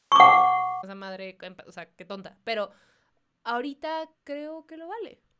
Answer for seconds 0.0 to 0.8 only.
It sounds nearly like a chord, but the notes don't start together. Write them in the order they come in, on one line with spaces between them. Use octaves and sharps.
C#6 D6 F#5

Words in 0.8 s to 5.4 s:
esa madre? O sea, qué tonta. Pero ahorita creo que lo vale.